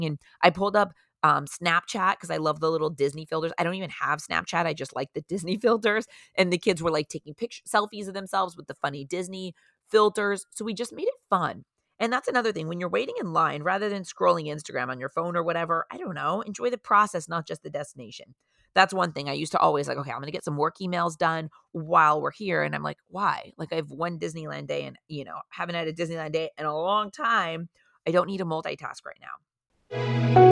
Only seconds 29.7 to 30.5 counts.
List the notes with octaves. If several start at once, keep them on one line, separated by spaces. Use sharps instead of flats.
B2 A#3 E4 G#4 B4
F#4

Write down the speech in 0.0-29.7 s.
And I pulled up um, Snapchat because I love the little Disney filters. I don't even have Snapchat. I just like the Disney filters. And the kids were like taking pictures, selfies of themselves with the funny Disney filters. So we just made it fun. And that's another thing. When you're waiting in line, rather than scrolling Instagram on your phone or whatever, I don't know, enjoy the process, not just the destination. That's one thing I used to always like, okay, I'm going to get some work emails done while we're here. And I'm like, why? Like, I have one Disneyland day and, you know, haven't had a Disneyland day in a long time. I don't need to multitask right now.